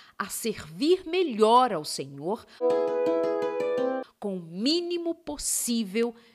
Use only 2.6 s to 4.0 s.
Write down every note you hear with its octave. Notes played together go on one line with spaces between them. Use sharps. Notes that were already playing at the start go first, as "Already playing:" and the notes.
Already playing: B3 E4
G#4
B4
E4
G#4
B4
D5
C4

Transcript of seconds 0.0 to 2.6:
a servir melhor ao Senhor